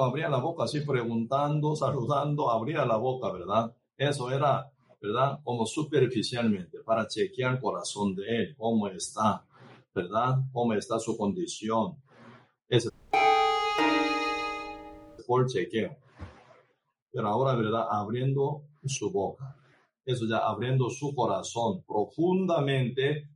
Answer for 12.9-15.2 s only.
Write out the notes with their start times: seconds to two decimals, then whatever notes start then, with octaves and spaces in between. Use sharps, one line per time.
13.13 G#4 A4 G5
13.78 D4 D#4 A#4